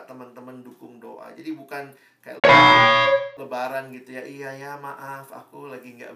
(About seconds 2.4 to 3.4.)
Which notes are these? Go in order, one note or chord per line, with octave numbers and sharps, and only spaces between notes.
C#5 B5